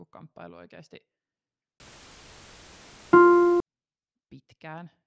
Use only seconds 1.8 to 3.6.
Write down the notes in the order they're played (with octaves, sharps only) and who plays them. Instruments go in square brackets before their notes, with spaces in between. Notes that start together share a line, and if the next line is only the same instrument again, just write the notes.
[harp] F4